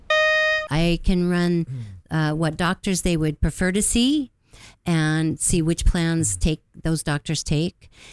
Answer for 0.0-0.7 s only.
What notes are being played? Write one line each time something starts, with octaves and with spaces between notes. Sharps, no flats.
D#5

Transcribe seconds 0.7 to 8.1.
I can run uh, what doctors they would prefer to see and see which plans take those doctors take.